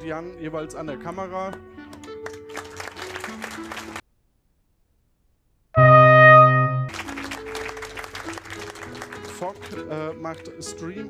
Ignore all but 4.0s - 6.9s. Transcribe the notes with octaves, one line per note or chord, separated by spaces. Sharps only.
C3 D#5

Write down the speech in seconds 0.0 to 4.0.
Jan jeweils an der Kamera.